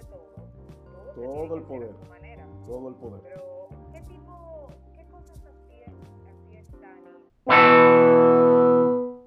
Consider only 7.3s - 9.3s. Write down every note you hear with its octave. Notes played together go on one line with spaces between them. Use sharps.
B2 E3 B3 A4